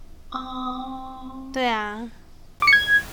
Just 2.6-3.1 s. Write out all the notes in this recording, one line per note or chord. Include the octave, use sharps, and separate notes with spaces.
D6
C#7
G#6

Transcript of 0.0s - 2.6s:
哦，对啊，